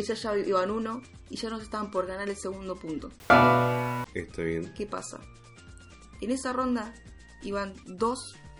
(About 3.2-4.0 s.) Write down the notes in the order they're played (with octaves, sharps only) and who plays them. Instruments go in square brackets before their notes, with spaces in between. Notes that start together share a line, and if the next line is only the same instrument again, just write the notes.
[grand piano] B2 B3 [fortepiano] D5 E5 F5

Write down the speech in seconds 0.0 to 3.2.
Ellas ya iban uno y ya nos estaban por ganar el segundo punto.